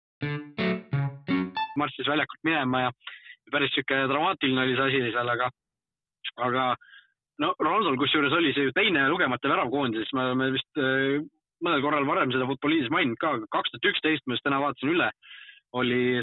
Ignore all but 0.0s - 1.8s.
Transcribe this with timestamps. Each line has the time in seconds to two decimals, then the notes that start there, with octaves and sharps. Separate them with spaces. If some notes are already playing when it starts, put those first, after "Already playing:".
0.22 D3
0.59 F#3 A3
0.93 C#3
1.28 F#3 C#4
1.57 A5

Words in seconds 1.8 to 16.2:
marssis väljakult minema ja päris sihuke dramaatiline oli see asi seal, aga, aga no Ronaldol kusjuures oli see ju teine lugemata värav koondises, me oleme vist äh, mõnel korral varem seda Futboliidis maininud ka, kaks tuhat üksteist ma just täna vaatasin üle oli